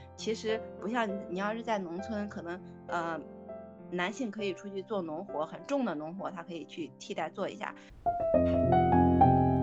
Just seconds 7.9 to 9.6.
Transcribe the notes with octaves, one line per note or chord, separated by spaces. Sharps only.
F5
E5
F2 D#5
E5
C3 F3
F#5
F2 G#5
C3 F3 G5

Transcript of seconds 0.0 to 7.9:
其实不像你要是在农村，可能呃男性可以出去做农活，很重的农活他可以去替代做一下，